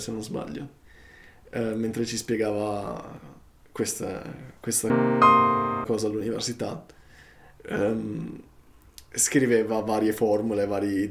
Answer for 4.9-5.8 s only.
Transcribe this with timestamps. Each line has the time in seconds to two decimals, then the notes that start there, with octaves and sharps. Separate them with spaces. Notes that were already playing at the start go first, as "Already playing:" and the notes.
Already playing: C3 D#3 A#3
5.22 C6 D#6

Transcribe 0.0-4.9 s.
se non sbaglio, uh, mentre ci spiegava questa, questa